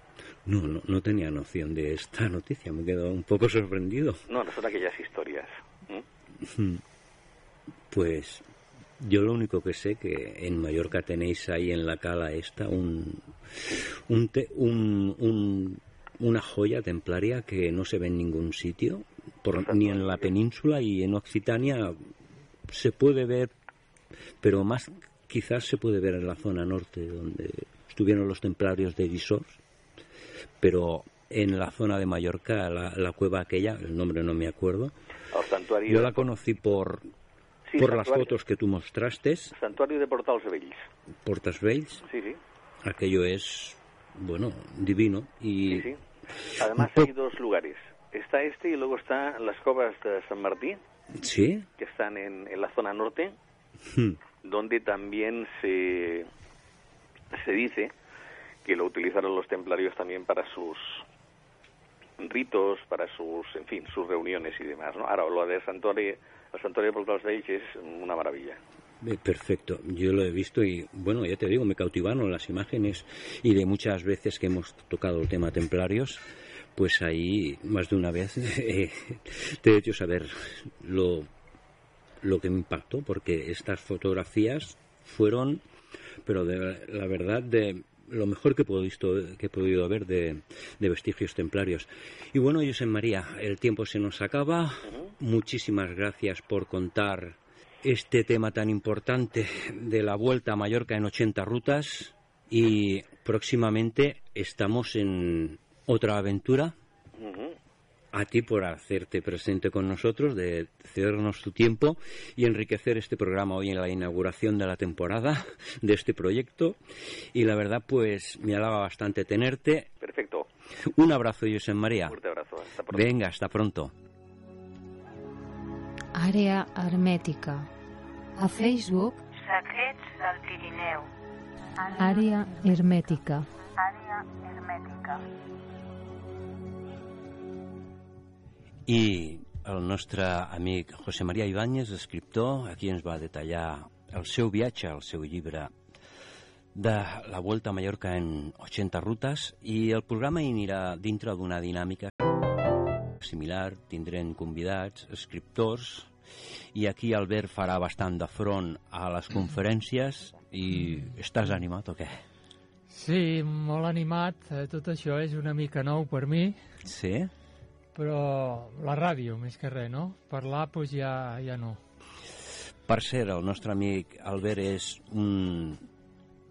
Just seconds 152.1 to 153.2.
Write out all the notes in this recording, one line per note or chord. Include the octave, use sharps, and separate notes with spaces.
C3 E3 B4
F1 C5
E5
F2 C3 F3 D5
E1 E5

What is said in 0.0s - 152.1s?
No, no, no tenía noción de esta noticia. Me he quedado un poco sorprendido. No, no son aquellas historias. ¿m? Pues yo lo único que sé que en Mallorca tenéis ahí en la cala esta un, un, te- un- un- una joya templaria que no se ve en ningún sitio, por- ni en la península y en Occitania se puede ver, pero más quizás se puede ver en la zona norte donde estuvieron los templarios de Guisors, pero en la zona de Mallorca, la, la cueva aquella, el nombre no me acuerdo, yo la conocí por, Sí, por las fotos que tú mostraste, santuario de Portals de Bells. Portas Sí, sí. aquello es, bueno, divino. Y Sí, sí. Además hay dos lugares. Está este y luego están las covas de San Martín, sí, que están en, en la zona norte, Hmm. donde también se, se dice que lo utilizaron los templarios también para sus ritos, para sus, en fin, sus reuniones y demás. ¿no? Ahora, lo de Santuario, el Santuario de Bells es una maravilla. Perfecto, yo lo he visto y bueno, ya te digo, me cautivaron las imágenes y de muchas veces que hemos tocado el tema templarios, pues ahí más de una vez eh, te he hecho saber lo, lo que me impactó, porque estas fotografías fueron, pero de la verdad, de lo mejor que he podido, que he podido ver de, de vestigios templarios. Y bueno, José María, el tiempo se nos acaba. Muchísimas gracias por contar este tema tan importante de la vuelta a Mallorca en 80 rutas. y próximamente estamos en otra aventura. A ti por hacerte presente con nosotros, de cedernos tu tiempo y enriquecer este programa hoy en la inauguración de la temporada de este proyecto. Y la verdad, pues me alaba bastante tenerte. Perfecto. Un abrazo, José María. Fuerte abrazo. Hasta pronto. Venga, hasta pronto. Àrea hermètica. A Facebook, Secrets del Pirineu. àrea hermètica. Àrea hermètica. I el nostre amic José María Ibáñez, escriptor, aquí ens va detallar el seu viatge, el seu llibre de la Vuelta a Mallorca en 80 rutes i el programa hi anirà dintre d'una dinàmica